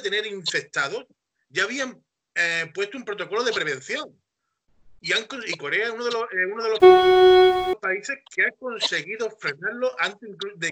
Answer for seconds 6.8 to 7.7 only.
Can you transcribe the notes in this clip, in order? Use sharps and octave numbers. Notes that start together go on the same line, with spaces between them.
F#4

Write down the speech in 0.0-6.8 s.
tener infectados, ya habían eh, puesto un protocolo de prevención. Y, y Corea es uno de, los, uno de los